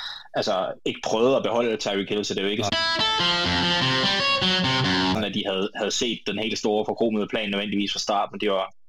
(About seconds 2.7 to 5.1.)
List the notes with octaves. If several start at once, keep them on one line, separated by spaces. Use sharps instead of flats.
E4
A4
F3
F2
F3
C3
G3
C#5
F#3
C3
F#2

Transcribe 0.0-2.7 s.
altså, ikke prøvede at beholde Tyreek Hill, så det er jo ikke Nej.